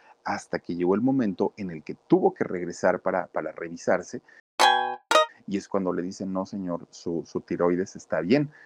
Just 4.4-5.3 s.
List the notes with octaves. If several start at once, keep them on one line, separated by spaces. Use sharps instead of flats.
B2 G5 G#5
A#4 D#5